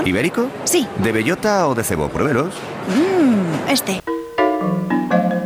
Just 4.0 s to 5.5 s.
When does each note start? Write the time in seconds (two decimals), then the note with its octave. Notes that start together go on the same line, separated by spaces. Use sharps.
4.07 E4 A#4
4.38 D#4 F#4 A4 C#5 E5 F5
4.61 E3 F#3
4.90 B3 D4 E4
5.10 F3 F#3 A3 C5 D#5 F5
5.31 C5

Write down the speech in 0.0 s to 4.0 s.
¿Ibérico? Sí. ¿De bellota o de cebo? Pruébelos. Mmm, este.